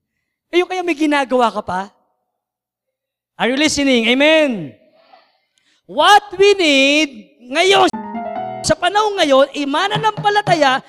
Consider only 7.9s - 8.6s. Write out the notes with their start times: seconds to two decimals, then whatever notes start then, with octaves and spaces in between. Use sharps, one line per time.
7.93 G#3 A5
8.03 A#5
8.14 G#3 F5
8.25 E5
8.36 B2 F#5